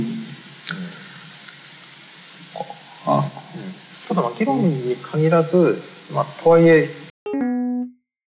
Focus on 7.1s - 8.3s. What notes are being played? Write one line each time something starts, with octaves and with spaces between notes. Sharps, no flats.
G#4
C#4
B3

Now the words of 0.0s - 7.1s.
ん、あ、ただまあ議論に限らず、まあ、とはいえ